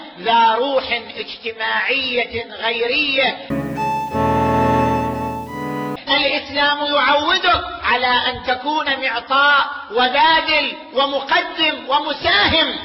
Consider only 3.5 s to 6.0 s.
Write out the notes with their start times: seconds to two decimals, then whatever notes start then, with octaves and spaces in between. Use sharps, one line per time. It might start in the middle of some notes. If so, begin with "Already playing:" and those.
Already playing: D2 C#3 E3 G#3 C#4
3.76 A5
4.11 E2 B2 A3 C#4 A5
5.14 A5
5.49 D3 G#3 B3 B5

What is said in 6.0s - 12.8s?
الإسلام يعودك على أن تكون معطاء وباذل ومقدم ومساهم